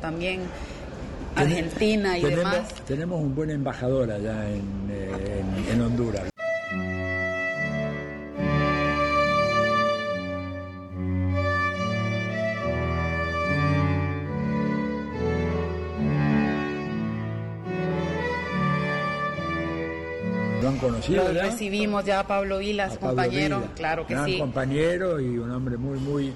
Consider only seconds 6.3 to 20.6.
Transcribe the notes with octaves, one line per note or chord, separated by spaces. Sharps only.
E5
F#2 F#3 E5
D2 D3 F#3
D2 D3 F#3 D5
A2 F#3
F#2 F#3
F#2 F#3
D5
A2 F#3 D5
D5
E5
E2 B2 F#3 D5
F#2 D3 F#3
D2 D3 F#3 B4
E2 B2 F#3 A4
F#4
D2 D3 F#3
A2 E3
E2 D3 F#3 F#4
A4
B4
D2 D3 F#3 D5
E2 E3 D5
B4
A2 F#3